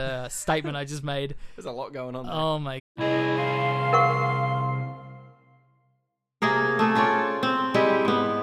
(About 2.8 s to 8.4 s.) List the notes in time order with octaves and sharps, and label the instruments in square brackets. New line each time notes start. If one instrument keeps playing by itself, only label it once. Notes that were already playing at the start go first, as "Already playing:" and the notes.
[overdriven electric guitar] C2 G#4 [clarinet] E4 [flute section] D#5
[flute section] F5 [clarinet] C6
[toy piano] A#4 F#5 C#6
[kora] C3 A#3 G#4 A#4
A3 G#4 A4
C#4 F4 C#5 D5
C4
G3 G#3 E4 G4
G#2 B3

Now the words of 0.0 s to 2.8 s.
uh, statement I just made. There's a lot going on there. Oh my